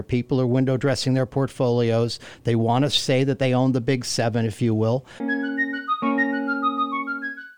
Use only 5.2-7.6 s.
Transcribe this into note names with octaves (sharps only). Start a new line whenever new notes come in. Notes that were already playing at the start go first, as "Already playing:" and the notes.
Already playing: A#3 C#4
G#6
F#6
A#6
F#6
D#6
A#3 C#4 C#6
A#6
F#6
F6
D#6
D#6
C#6
F6
G#6
F#6